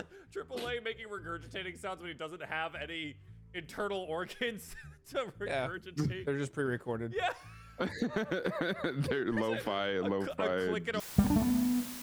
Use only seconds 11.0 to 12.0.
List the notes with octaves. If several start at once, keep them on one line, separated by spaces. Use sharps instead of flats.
G3
B3
D4
A3
B3